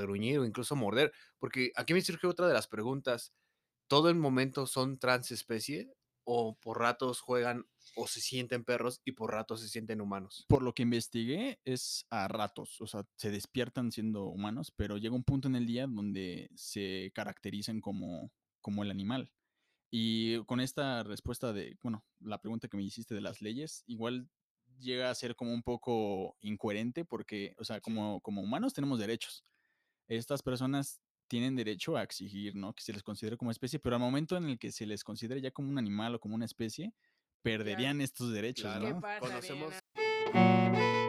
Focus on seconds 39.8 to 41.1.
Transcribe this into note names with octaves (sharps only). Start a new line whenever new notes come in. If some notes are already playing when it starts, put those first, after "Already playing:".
A4
A#2 F#3
A4 B4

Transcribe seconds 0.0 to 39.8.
gruñir o incluso morder? Porque aquí me surge otra de las preguntas. ¿Todo el momento son transespecie o por ratos juegan o se sienten perros y por ratos se sienten humanos? por lo que investigué es a ratos, o sea, se despiertan siendo humanos, pero llega un punto en el día donde se caracterizan como, como el animal. Y con esta respuesta de, bueno, la pregunta que me hiciste de las leyes, igual llega a ser como un poco incoherente porque, o sea, como, como humanos tenemos derechos. Estas personas tienen derecho a exigir, ¿no? Que se les considere como especie, pero al momento en el que se les considere ya como un animal o como una especie, perderían estos derechos, Claro, ¿no? conocemos,